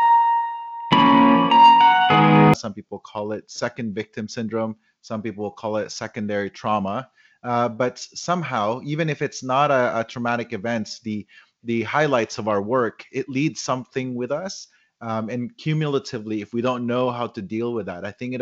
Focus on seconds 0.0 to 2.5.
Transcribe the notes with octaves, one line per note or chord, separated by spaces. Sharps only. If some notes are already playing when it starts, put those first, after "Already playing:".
Already playing: A#5
F3 A#3 C#4 B5
A#5
F#5
D#3 G#3 B3 G#4